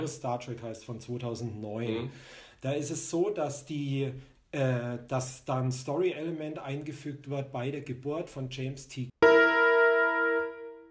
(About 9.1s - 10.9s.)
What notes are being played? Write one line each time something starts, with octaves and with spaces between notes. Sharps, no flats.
E4 A#4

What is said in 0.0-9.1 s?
nur Star Trek heißt, von 2009. Mhm. Da ist es so, dass die äh, dass dann Story-Element eingefügt wird bei der Geburt von James T.